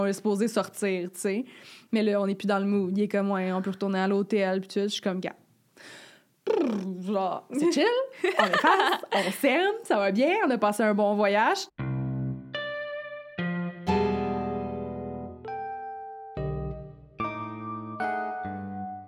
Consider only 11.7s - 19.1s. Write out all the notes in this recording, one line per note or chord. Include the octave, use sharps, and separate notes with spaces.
C2
D5
F3
E2 B2 G3 G#3 A5
A4 G5
B1 D3 G4 D#5
A2 D#4 D6
A3 D#4 G#4 F#5
G2